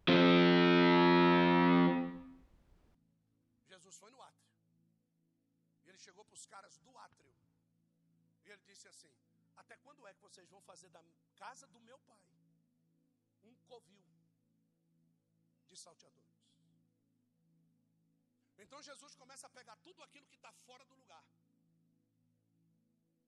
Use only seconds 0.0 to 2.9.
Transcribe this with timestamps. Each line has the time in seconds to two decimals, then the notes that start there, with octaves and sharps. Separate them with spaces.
0.08 F3 C4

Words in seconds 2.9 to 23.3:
Jesus foi no átrio. E ele chegou para os caras do átrio. E ele disse assim: Até quando é que vocês vão fazer da casa do meu pai um covil de salteadores. Então Jesus começa a pegar tudo aquilo que está fora do lugar.